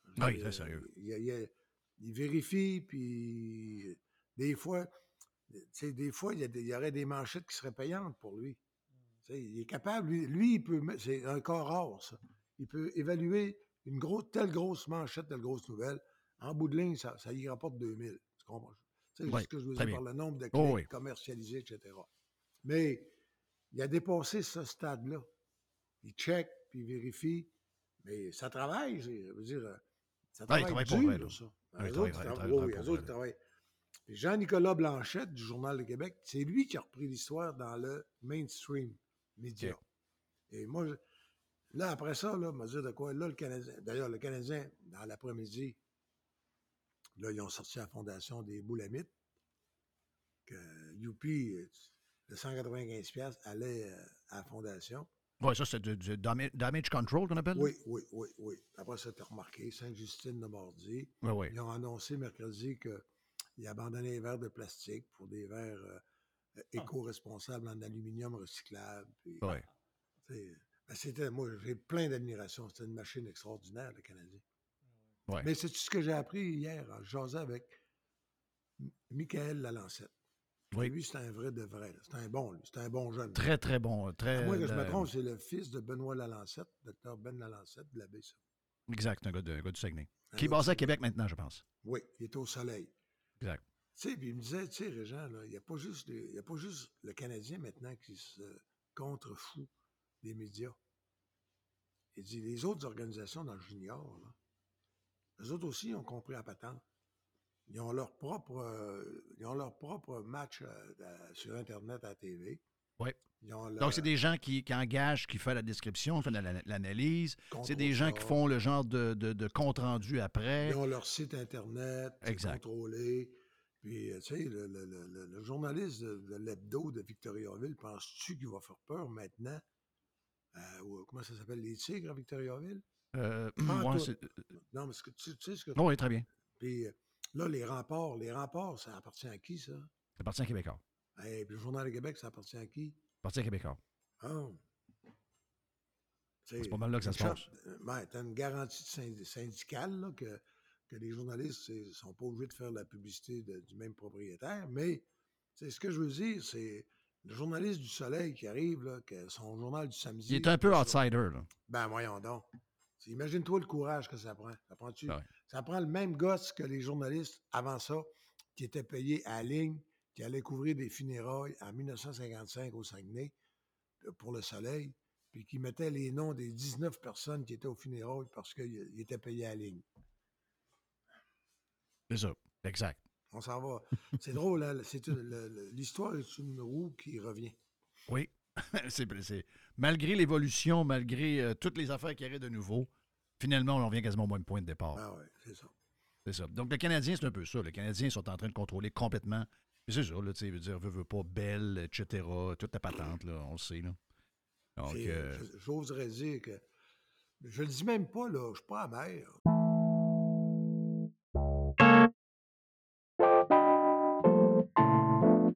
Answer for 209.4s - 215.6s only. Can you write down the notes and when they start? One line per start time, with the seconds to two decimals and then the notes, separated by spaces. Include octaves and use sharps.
209.45 E3 A3
211.35 C#2
211.80 C#3 G#3 A#3 A4 C#5
213.19 F4 A4 C5 D#5 G5 D6
213.50 D4 F#4 D#5 G5 B5
214.24 F3 G3 A3 A#3 A4 C5
214.76 A#2 C#3 A3 E4 A5 C6
215.21 F3 A3 B3 D4 F4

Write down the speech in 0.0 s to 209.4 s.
Oui, Il- très sérieux. Il, il- il- il vérifie, puis des fois, des fois, il y, a des- il y aurait des manchettes qui seraient payantes pour lui. Il est capable, lui, lui, il peut, c'est un cas rare, ça. Il peut évaluer une grosse, telle grosse manchette, telle grosse nouvelle. En bout de ligne, ça, ça y rapporte 2000. Tu comprends? Oui, ce que je veux très dire bien. par le nombre de clics Oh, oui. etc. Mais il a dépassé ce stade-là. Il check, puis il vérifie. Mais ça travaille, je veux dire, euh, ça Ouais, il travaille dur, ça. Ouais, il autres, travaille- travaillent- oui, oui, pour eux autres, travaillent. Jean-Nicolas Blanchette du Journal de Québec, c'est lui qui a repris l'histoire dans le mainstream média. Et moi, je- là, après ça, là, me dire de quoi, là, le Canadien, d'ailleurs, le Canadien, dans l'après-midi, là, ils ont sorti la fondation des Boulamites, que Youpi, euh, le 195$ piastres allait euh, à la fondation. Oui, ça, c'est du, du damage, control qu'on appelle? Oui, oui, oui, oui. Après ça, tu as remarqué, Sainte-Justine de Mordi. Oui, oui. Ils ont annoncé mercredi qu'ils abandonnaient les verres de plastique pour des verres euh, euh, éco-responsables en aluminium recyclable. Puis, Oui. ben, c'était, moi, j'ai plein d'admiration. C'était une machine extraordinaire, le Canadien. Ouais. Mais c'est ce que j'ai appris hier en jasant avec Michael Lalancette? Oui. Lui, c'est un vrai de vrai. C'est un bon, lui. C'est un bon jeune. Très, très bon. Très, À moins que je me euh, trompe, c'est le fils de Benoît Lalancette, docteur Ben Lalancette de la BC. Exact, un gars, de, un gars du Saguenay. Un Qui est basé à Québec maintenant, je pense. Oui, il est au soleil. Exact. Tu sais, puis il me disait, tu sais, Régent, il n'y a, pas juste les- il y a pas juste le Canadien maintenant qui se contrefout des médias. Il dit, les autres organisations dans le junior, là, eux autres aussi ont compris à patente. Ils ont leur propre, euh, ils ont leur propre match euh, sur Internet à la TV. Oui. Donc, c'est des gens qui, qui engagent, qui font la description, qui font la- l'analyse. C'est des gens qui font le genre de, de- de compte-rendu après. Ils ont leur site Internet, Exact. contrôlé. Puis, euh, tu sais, le, le- le- journaliste de, de l'hebdo de Victoriaville, penses-tu qu'il va faire peur maintenant? Euh, comment ça s'appelle, les tigres à Victoriaville? Euh, c'est- Non, mais tu, tu sais ce que... Oh, oui, très bien. Puis là, les remparts, les remparts, ça appartient à qui, ça? Ça appartient à Québécois. Hey, puis le Journal de Québec, ça appartient à qui? Ça appartient à Québécois. Ah. C'est pas mal là que ça se passe. Ben, t'as une garantie syndicale là, que, que les journalistes ne sont pas obligés de faire la publicité de- du même propriétaire, mais c'est ce que je veux dire, c'est le journaliste du Soleil qui arrive, là, que son journal du samedi. Il est un peu outsider, là. Ben, voyons donc. Imagine-toi le courage que ça prend. Ça prend, ouais. ça prend le même gosse que les journalistes avant ça, qui étaient payés à la ligne, qui allaient couvrir des funérailles en 1955 au Saguenay euh, pour le Soleil, puis qui mettaient les noms des 19 personnes qui étaient aux funérailles parce qu'ils étaient payés à la ligne. C'est ça. Exact. On s'en va. C'est drôle, hein? L'histoire est une roue qui revient. Oui. c'est, malgré l'évolution, malgré euh, toutes les affaires qui arrivent de nouveau, finalement, on revient quasiment au même point de départ. Ah ouais, c'est ça. C'est ça. Donc, le Canadien, c'est un peu ça. Les Canadiens sont en train de contrôler complètement. C'est ça, là, tu sais, veut dire, veut, veut pas, belle, etc. Toute la patente, là, on le sait, là. Donc, euh, J'oserais dire que. Je le dis même pas, là. Je suis pas amer.